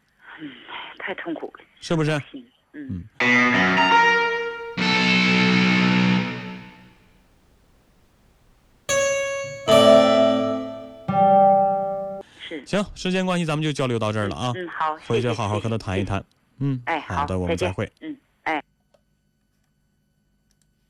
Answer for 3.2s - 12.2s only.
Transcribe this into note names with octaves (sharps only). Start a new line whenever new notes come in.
B2
F#2
A#5
A#4
B1 A4
C#5
A2 C4 D5 E5
G3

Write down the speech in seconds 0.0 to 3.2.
嗯太痛苦了。是不是？嗯嗯，